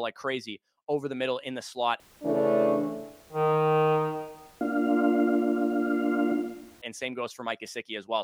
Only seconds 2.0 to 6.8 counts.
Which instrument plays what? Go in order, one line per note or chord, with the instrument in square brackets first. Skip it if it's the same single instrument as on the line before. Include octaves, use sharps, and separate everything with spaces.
[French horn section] C#3 E3 A3 C#4 D4
[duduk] D#3
[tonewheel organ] A#3 D4 F4 F5